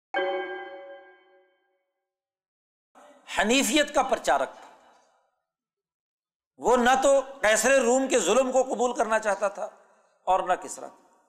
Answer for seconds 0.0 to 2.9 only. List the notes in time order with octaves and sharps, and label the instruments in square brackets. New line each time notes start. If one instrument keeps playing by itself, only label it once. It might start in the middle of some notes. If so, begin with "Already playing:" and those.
[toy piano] F#4 C#5 G5